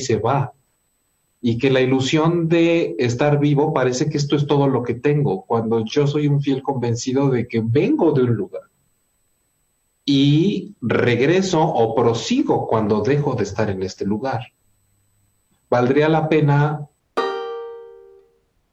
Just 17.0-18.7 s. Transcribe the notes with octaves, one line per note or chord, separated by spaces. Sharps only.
G4 A#4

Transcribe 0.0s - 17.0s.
se va. Y que la ilusión de estar vivo parece que esto es todo lo que tengo, cuando yo soy un fiel convencido de que vengo de un lugar. Y regreso o prosigo cuando dejo de estar en este lugar. Valdría la pena